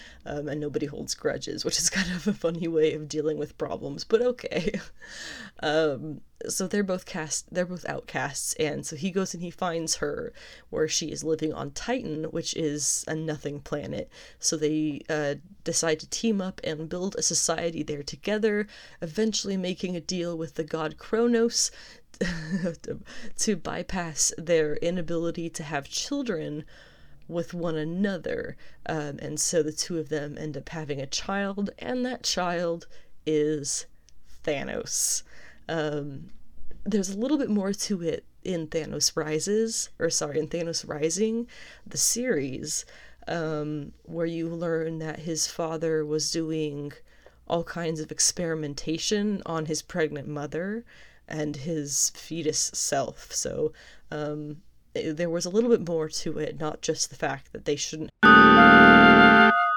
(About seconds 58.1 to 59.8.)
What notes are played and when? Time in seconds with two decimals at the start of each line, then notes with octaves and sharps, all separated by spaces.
58.23 D#1 A3 G4 D#6 F#6
58.57 F5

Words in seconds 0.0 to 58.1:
Um, and nobody holds grudges, which is kind of a funny way of dealing with problems, but okay. um, so they're both cast they're both outcasts and so he goes and he finds her where she is living on titan which is a nothing planet. So they uh, decide to team up and build a society there together eventually making a deal with the god kronos to, bypass their inability to have children with one another. Um, and so the two of them end up having a child and that child is thanos um, there's a little bit more to it in Thanos Rises, or sorry, in Thanos Rising, the series, um, where you learn that his father was doing all kinds of experimentation on his pregnant mother and his fetus self. So um, there was a little bit more to it, not just the fact that they shouldn't